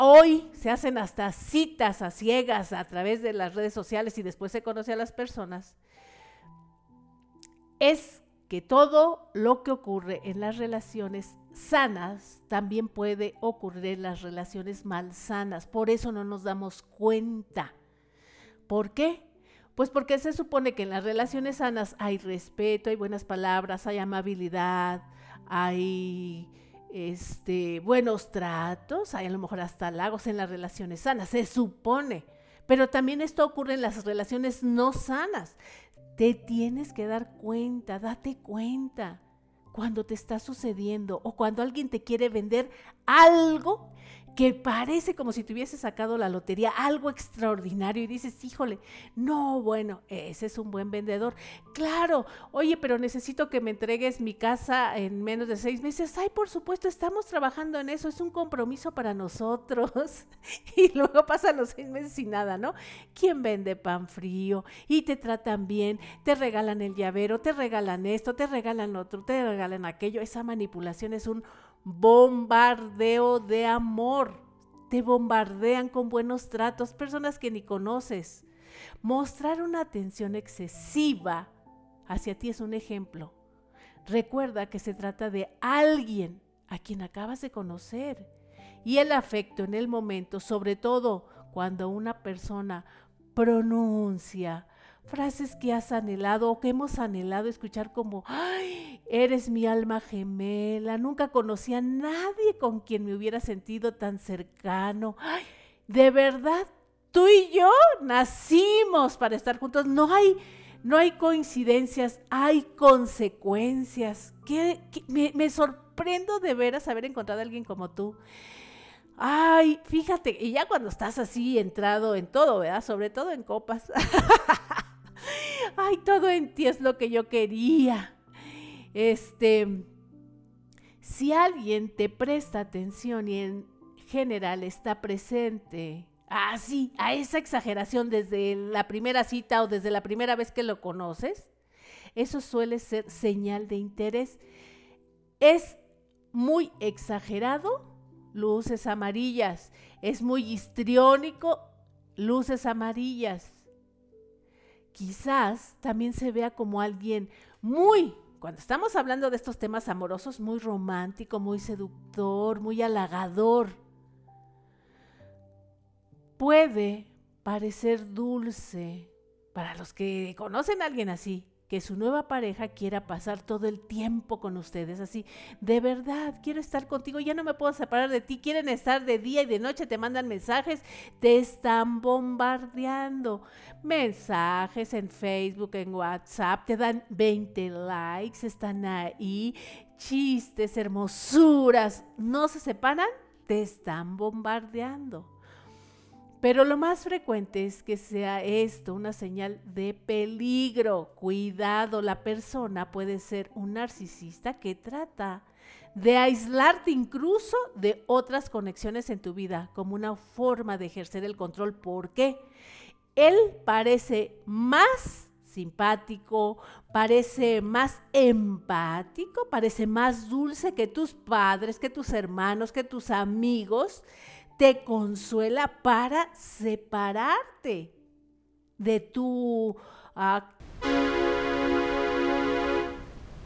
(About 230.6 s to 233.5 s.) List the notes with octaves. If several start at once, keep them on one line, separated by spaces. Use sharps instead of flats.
C#4 F4 G#4 B4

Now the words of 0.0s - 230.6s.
hoy se hacen hasta citas a ciegas a través de las redes sociales y después se conoce a las personas, es que todo lo que ocurre en las relaciones sanas también puede ocurrir en las relaciones malsanas. Por eso no nos damos cuenta. ¿Por qué? Pues porque se supone que en las relaciones sanas hay respeto, hay buenas palabras, hay amabilidad, hay este, buenos tratos, hay a lo mejor hasta halagos en las relaciones sanas, se supone. Pero también esto ocurre en las relaciones no sanas. Te tienes que dar cuenta, date cuenta cuando te está sucediendo o cuando alguien te quiere vender algo que parece como si te hubiese sacado la lotería, algo extraordinario y dices, híjole, no, bueno, ese es un buen vendedor. Claro, oye, pero necesito que me entregues mi casa en menos de seis meses. Ay, por supuesto, estamos trabajando en eso, es un compromiso para nosotros. y luego pasan los seis meses sin nada, ¿no? ¿Quién vende pan frío? Y te tratan bien, te regalan el llavero, te regalan esto, te regalan otro, te regalan aquello. Esa manipulación es un bombardeo de amor. Te bombardean con buenos tratos, personas que ni conoces. Mostrar una atención excesiva hacia ti es un ejemplo. Recuerda que se trata de alguien a quien acabas de conocer. Y el afecto en el momento, sobre todo cuando una persona pronuncia frases que has anhelado o que hemos anhelado escuchar como, eres mi alma gemela, nunca conocí a nadie con quien me hubiera sentido tan cercano, de verdad, tú y yo nacimos para estar juntos, no hay... No hay coincidencias, hay consecuencias. Que, me, me sorprendo de veras haber encontrado a alguien como tú. Ay, fíjate, y ya cuando estás así entrado en todo, ¿verdad? Sobre todo en copas. Ay, todo en ti es lo que yo quería. Este, si alguien te presta atención y en general está presente, así, a esa exageración desde la primera cita o desde la primera vez que lo conoces, eso suele ser señal de interés. Es muy exagerado, luces amarillas. Es muy histriónico, luces amarillas quizás también se vea como alguien muy, cuando estamos hablando de estos temas amorosos, muy romántico, muy seductor, muy halagador. Puede parecer dulce para los que conocen a alguien así, que su nueva pareja quiera pasar todo el tiempo con ustedes, así, de verdad, quiero estar contigo, ya no me puedo separar de ti, quieren estar de día y de noche, te mandan mensajes, te están bombardeando, mensajes en Facebook, en WhatsApp, te dan 20 likes, están ahí, chistes, hermosuras, no se separan, te están bombardeando. Pero lo más frecuente es que sea esto una señal de peligro. Cuidado, la persona puede ser un narcisista que trata de aislarte incluso de otras conexiones en tu vida como una forma de ejercer el control. ¿Por qué? Él parece más simpático, parece más empático, parece más dulce que tus padres, que tus hermanos, que tus amigos te consuela para separarte de tu ah,